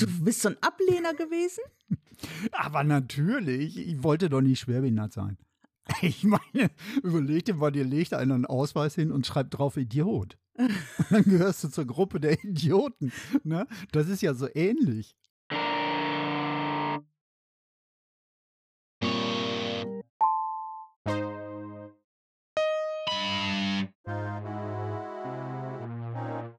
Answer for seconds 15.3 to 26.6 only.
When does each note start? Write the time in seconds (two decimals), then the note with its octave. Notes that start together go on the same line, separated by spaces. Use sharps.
15.51 D3 D4 A#4
19.02 G2 A#2 G3 C4 A#4 C#5
20.21 A5 C6
21.06 G#2 D#4 C5
22.57 D#5
23.07 G2 B5
24.07 G#2 D#4 F4 C5
24.44 G#3 E4 F#4
25.24 C3
25.80 A#2
26.14 C4 C#4 D#4